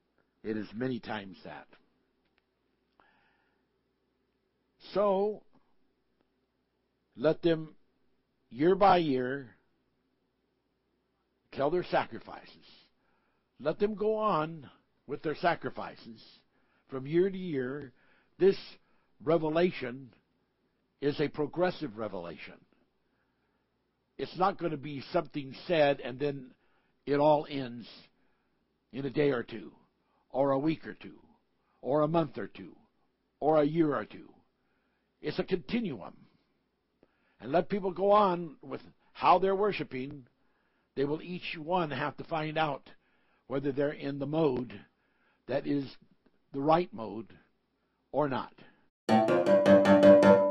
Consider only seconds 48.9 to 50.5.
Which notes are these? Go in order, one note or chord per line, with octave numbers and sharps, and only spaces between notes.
A2
F2
G2
G2
G2
G2
G2